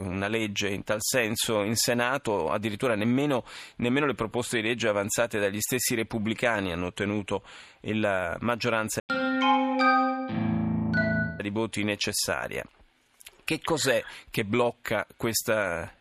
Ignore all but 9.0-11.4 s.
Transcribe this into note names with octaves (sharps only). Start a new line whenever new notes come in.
C4 F6
G#5 C6 C#7
G5 D#6 G6
E2 A2
E5 F#6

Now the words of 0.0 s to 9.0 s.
una legge in tal senso in Senato, addirittura nemmeno, nemmeno, le proposte di legge avanzate dagli stessi repubblicani hanno ottenuto la maggioranza